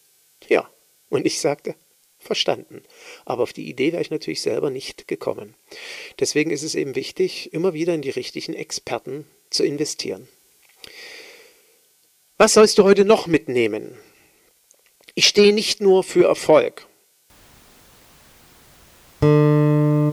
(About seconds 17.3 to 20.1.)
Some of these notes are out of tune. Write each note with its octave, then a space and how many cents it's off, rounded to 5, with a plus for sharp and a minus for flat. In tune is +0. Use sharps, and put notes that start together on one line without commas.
D3 +30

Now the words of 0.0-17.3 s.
Ja, und ich sagte, verstanden. Aber auf die Idee wäre ich natürlich selber nicht gekommen. Deswegen ist es eben wichtig, immer wieder in die richtigen Experten zu investieren. Was sollst du heute noch mitnehmen? Ich stehe nicht nur für Erfolg,